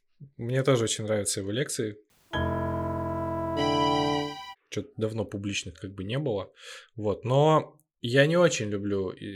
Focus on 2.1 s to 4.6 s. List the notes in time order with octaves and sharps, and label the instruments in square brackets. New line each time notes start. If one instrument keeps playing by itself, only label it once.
[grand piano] F1 G#6 G7 [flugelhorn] E4
[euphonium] D3 [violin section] G5 B5